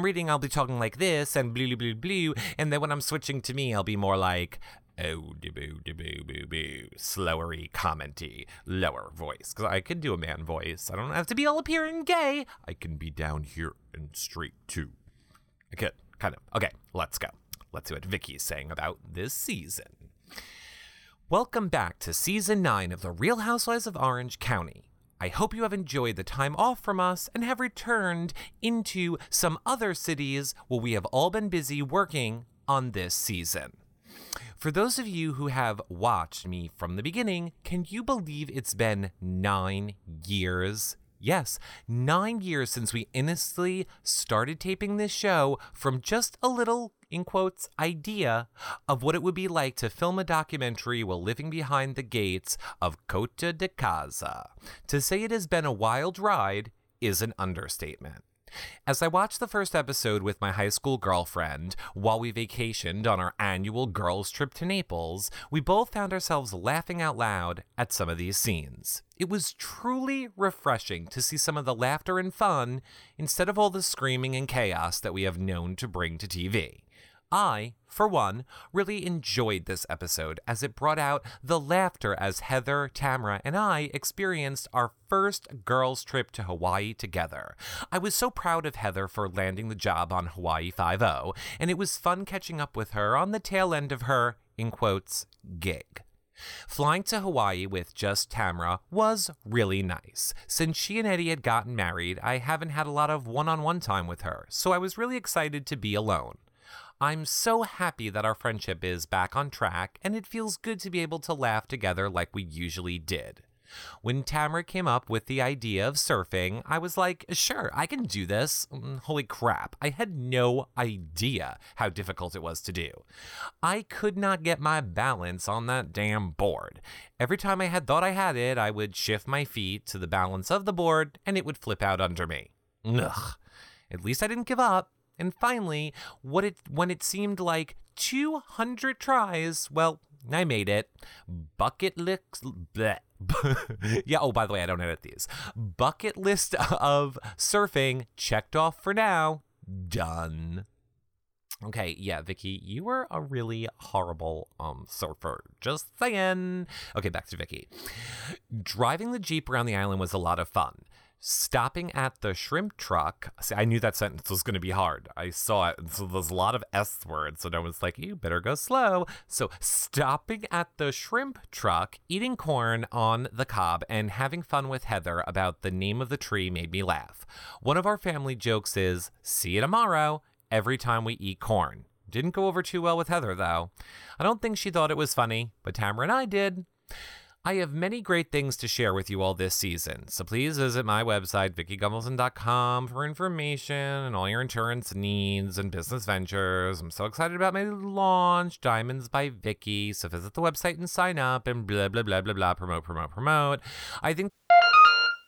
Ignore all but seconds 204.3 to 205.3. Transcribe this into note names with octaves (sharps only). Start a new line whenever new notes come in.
F5
F6
D#6
F6